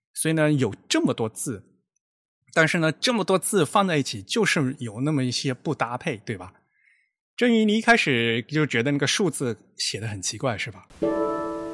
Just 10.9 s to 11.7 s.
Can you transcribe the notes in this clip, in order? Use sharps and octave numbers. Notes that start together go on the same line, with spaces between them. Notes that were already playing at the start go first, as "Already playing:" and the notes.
E4 A4 D5